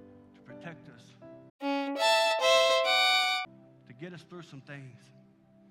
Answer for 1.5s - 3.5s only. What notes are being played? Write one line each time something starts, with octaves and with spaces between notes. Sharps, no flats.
C#4
E5 A5
C5 E5
F#5 D6